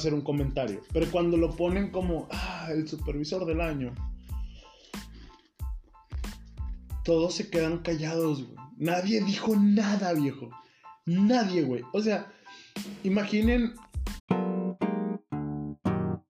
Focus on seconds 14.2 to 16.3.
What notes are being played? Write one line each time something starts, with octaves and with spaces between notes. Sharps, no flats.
F#3 G3 B3 F4 A4 A#4
F#3 G#3 A#3 D#4 G4
D2 D3
F#2 A#2 D#3 F#3 G4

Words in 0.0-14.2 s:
hacer un comentario. Pero cuando lo ponen como, ah, el supervisor del año, todos se quedan callados, güey. Nadie dijo nada, viejo. Nadie, güey. O sea, imaginen